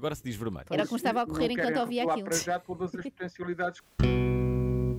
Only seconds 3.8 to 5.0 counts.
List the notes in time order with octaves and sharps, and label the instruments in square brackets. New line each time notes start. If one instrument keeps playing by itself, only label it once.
[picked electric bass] C2 B2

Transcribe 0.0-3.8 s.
agora se diz vermelho? Era como estava a ocorrer enquanto querem ouvia revelar aquilo. para já todas as potencialidades